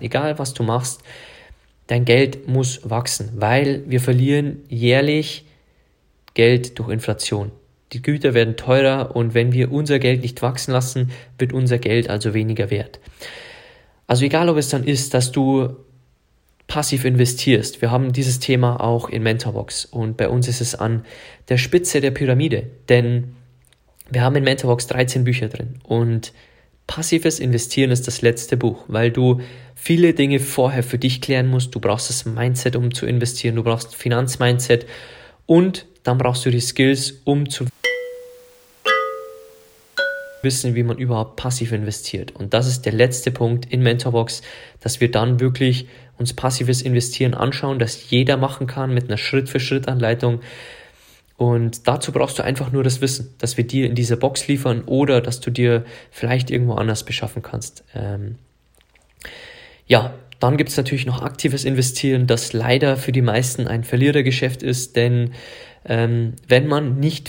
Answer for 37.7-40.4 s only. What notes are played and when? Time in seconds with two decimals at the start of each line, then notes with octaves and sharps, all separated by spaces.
37.84 B4 B6 C7 G7
38.86 A4 C5 D#6 G#6 B6
39.98 C#5 F#6